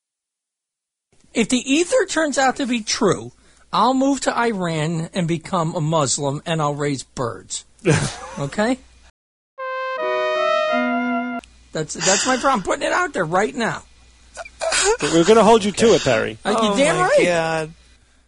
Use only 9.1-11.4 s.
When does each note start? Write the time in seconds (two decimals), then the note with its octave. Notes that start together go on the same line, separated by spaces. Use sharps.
9.59 C5
9.99 F#4 B4 D#5
10.38 E5
10.68 B3 F5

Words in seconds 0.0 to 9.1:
If the ether turns out to be true, I'll move to Iran and become a Muslim, and I'll raise birds. Okay,